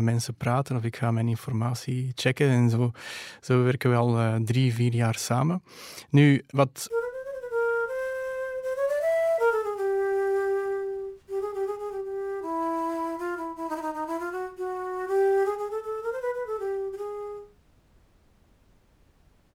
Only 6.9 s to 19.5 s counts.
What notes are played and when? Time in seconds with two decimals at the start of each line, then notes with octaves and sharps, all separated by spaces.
6.91 A#4
7.01 B4
7.12 C5
7.25 C#5
7.34 C5
7.41 B4
7.50 A#4
7.88 C5
8.63 C5
8.76 C#5
8.88 D5
9.01 E5
9.39 A#4
9.52 A4
9.64 G#4
9.77 G4
11.29 G4
11.41 G#4
11.54 G4
11.67 G#4
11.79 G#4
11.92 G4
12.05 G4
12.42 E4
13.18 F4
13.37 E4
13.56 E4
13.70 D#4
13.76 E4
13.82 D#4
13.94 D#4
14.07 E4
14.20 F4
14.32 F#4
14.58 F#4
15.08 G4
15.46 G#4
15.59 G#4
15.71 A4
15.84 A4
16.03 A#4
16.13 C5
16.22 B4
16.35 B4
16.47 A4
16.60 G4
16.92 G4
16.98 G#4